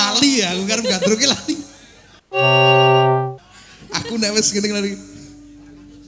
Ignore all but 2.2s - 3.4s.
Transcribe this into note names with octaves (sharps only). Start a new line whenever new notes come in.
C3 G4 C#5 F7